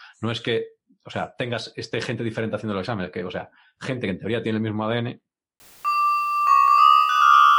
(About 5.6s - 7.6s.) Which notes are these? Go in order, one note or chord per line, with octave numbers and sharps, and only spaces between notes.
D6
C#6
D6
D#6
F#6
F6
E6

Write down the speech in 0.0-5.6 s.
No es que o sea, tengas este gente diferente haciendo los exámenes, que, o sea, gente que en teoría tiene el mismo ADN,